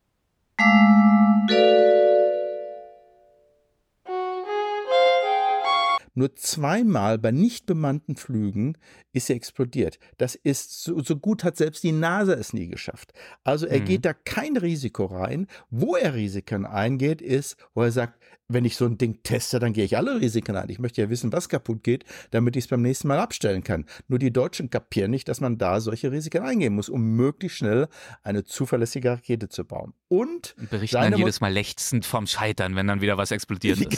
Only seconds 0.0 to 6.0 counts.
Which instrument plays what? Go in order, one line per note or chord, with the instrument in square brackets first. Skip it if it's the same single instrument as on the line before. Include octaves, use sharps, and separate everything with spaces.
[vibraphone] G#3 A3 F5 D6 E6
F#4 A4 B4 D5 F5
[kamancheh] F#4
G#4
C5 F5
G#4 G5
F5 C#6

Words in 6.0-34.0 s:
Nur zweimal bei nicht bemannten Flügen ist sie explodiert. Das ist so, so gut hat selbst die NASA es nie geschafft. Also er Mhm. geht da kein Risiko rein. Wo er Risiken eingeht, ist, wo er sagt, wenn ich so ein Ding teste, dann gehe ich alle Risiken ein. Ich möchte ja wissen, was kaputt geht, damit ich es beim nächsten Mal abstellen kann. Nur die Deutschen kapieren nicht, dass man da solche Risiken eingehen muss, um möglichst schnell eine zuverlässige Rakete zu bauen. Und Berichten dann jedes Mal lechzend vom Scheitern, wenn dann wieder was explodiert ist.